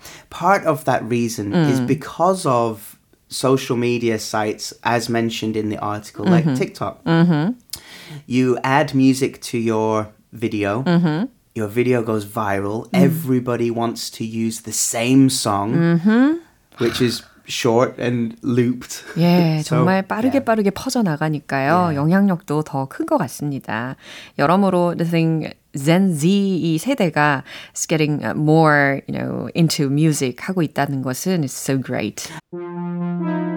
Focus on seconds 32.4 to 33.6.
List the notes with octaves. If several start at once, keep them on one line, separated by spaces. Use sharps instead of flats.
F3
F3
F3
E4
F3 D#4